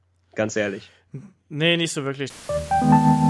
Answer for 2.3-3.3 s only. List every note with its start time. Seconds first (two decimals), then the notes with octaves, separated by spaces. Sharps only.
2.49 D#2 D5
2.71 G5
2.82 D#3 G#3 B3
2.92 A5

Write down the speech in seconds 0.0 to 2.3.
Ganz ehrlich. Nee, nicht so wirklich.